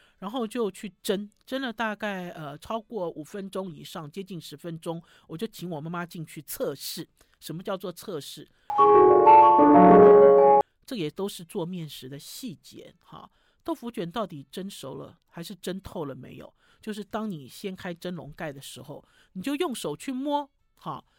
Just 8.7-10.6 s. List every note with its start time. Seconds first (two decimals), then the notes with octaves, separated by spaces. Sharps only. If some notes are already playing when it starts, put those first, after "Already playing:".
Already playing: G#5
8.78 G#4 C#6
8.94 F#4 A4
9.10 F4 D5
9.26 A5
9.43 C#6
9.58 D4 A4
9.74 F#3 F5
9.90 G#3 C#6
10.06 C#5
10.22 C#5
10.38 G#5